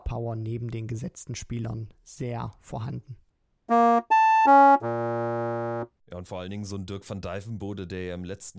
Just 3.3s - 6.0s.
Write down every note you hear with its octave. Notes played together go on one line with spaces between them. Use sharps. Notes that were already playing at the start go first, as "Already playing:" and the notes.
A#3
A5
C#4
A#2